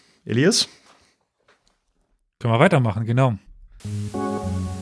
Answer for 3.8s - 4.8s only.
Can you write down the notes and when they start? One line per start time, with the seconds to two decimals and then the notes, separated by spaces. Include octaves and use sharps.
3.85 G#2
4.14 G#3 C#4 F#4
4.43 F#2